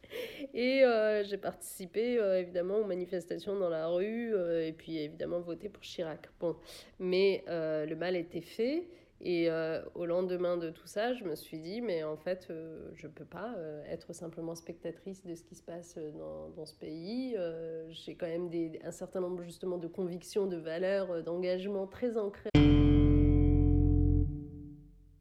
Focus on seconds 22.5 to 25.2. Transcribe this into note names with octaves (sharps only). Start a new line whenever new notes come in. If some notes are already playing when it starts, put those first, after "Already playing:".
F1 D3